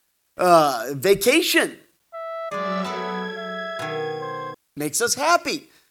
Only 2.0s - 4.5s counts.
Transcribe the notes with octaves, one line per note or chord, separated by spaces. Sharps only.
E5
F#3 G#3 G#4 D5 E5 E6
B3 A4 D5 A5 G#6
E5
B2 D#3
C5